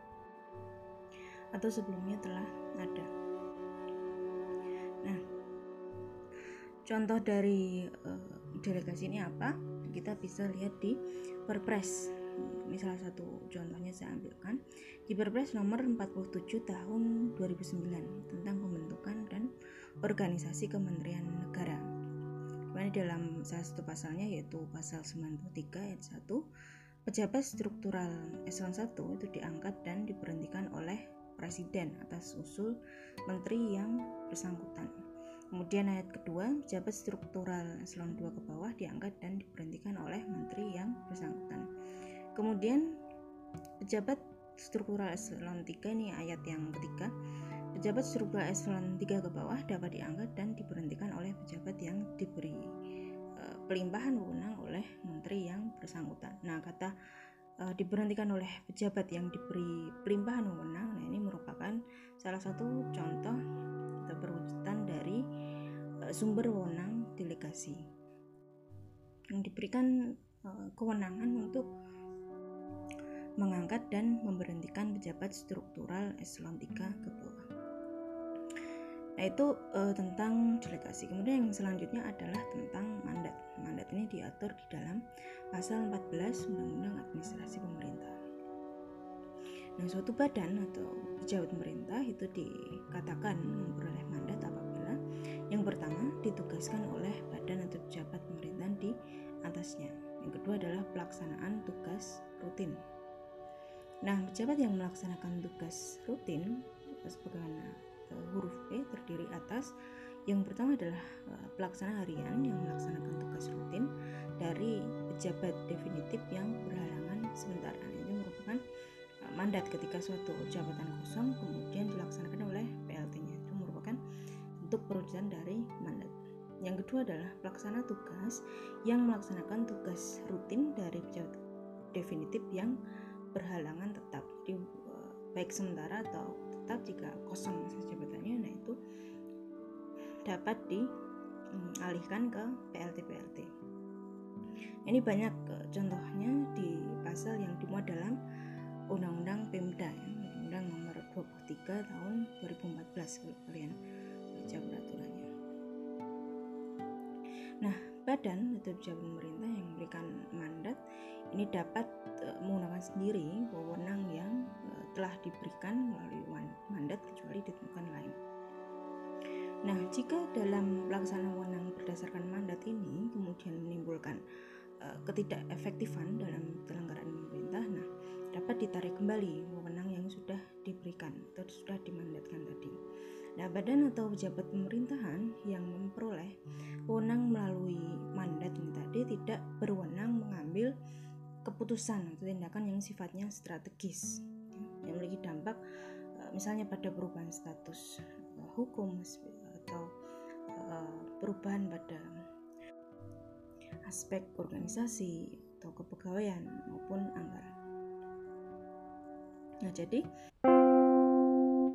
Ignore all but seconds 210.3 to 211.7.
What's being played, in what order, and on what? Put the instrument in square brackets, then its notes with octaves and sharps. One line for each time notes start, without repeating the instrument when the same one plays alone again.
[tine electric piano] C4 F4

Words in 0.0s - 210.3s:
atau sebelumnya telah ada. Nah, contoh dari uh, delegasi ini apa? Kita bisa lihat di Perpres ini salah satu contohnya saya ambilkan di Perpres nomor 47 tahun 2009 tentang pembentukan dan organisasi Kementerian Negara. Di mana dalam salah satu pasalnya yaitu pasal 93 ayat 1 pejabat struktural eselon 1 itu diangkat dan diberhentikan oleh presiden atas usul menteri yang bersangkutan. Kemudian ayat kedua, pejabat struktural eselon 2 ke bawah diangkat dan diberhentikan oleh menteri yang bersangkutan. Kemudian pejabat struktural eselon 3 ini ayat yang ketiga. Pejabat struktural eselon 3 ke bawah dapat diangkat dan diberhentikan oleh pejabat yang diberi e, pelimpahan wewenang oleh menteri yang bersangkutan. Nah, kata e, diberhentikan oleh pejabat yang diberi pelimpahan wewenang, nah ini merupakan salah satu contoh atau perwujudan dari e, sumber wewenang delegasi yang diberikan e, kewenangan untuk mengangkat dan memberhentikan pejabat struktural eselon 3 ke bawah. Nah, itu uh, tentang delegasi. Kemudian yang selanjutnya adalah tentang mandat. Mandat ini diatur di dalam pasal 14 Undang-Undang Administrasi Pemerintah. Nah, suatu badan atau pejabat pemerintah itu dikatakan memperoleh mandat apabila yang pertama ditugaskan oleh badan atau pejabat pemerintahan di atasnya. Yang kedua adalah pelaksanaan tugas rutin Nah, pejabat yang melaksanakan tugas rutin sebagaimana uh, huruf P terdiri atas yang pertama adalah uh, pelaksana harian yang melaksanakan tugas rutin dari pejabat definitif yang berhalangan sementara. Ini merupakan uh, mandat ketika suatu jabatan kosong kemudian dilaksanakan oleh PLT-nya. Itu merupakan bentuk perwujudan dari mandat. Yang kedua adalah pelaksana tugas yang melaksanakan tugas rutin dari pejabat definitif yang berhalangan tetap di eh, baik sementara atau tetap jika kosong masa jabatannya nah itu dapat dialihkan ke PLT-PLT ini banyak eh, contohnya di pasal yang dimuat dalam Undang-Undang Pemda ya, Undang-Undang Nomor 23 Tahun 2014 kalau kalian baca peraturannya. Nah, badan atau pejabat pemerintah yang memberikan mandat ini dapat uh, menggunakan sendiri wewenang yang uh, telah diberikan melalui mandat kecuali ditemukan lain. Nah, jika dalam pelaksanaan wewenang berdasarkan mandat ini kemudian menimbulkan uh, ketidakefektifan dalam penyelenggaraan pemerintah, nah dapat ditarik kembali wewenang yang sudah diberikan atau sudah dimandatkan tadi. Nah, badan atau pejabat pemerintahan yang memperoleh wewenang melalui mandat ini tadi tidak berwenang mengambil keputusan atau tindakan yang sifatnya strategis yang memiliki dampak eh, misalnya pada perubahan status eh, hukum atau eh, perubahan pada aspek organisasi atau kepegawaian maupun anggaran. Nah, jadi